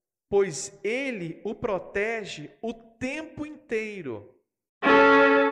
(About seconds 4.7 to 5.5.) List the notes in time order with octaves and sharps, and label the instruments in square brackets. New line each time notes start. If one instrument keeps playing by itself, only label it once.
[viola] C#4 A4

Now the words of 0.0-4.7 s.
pois ele o protege o tempo inteiro.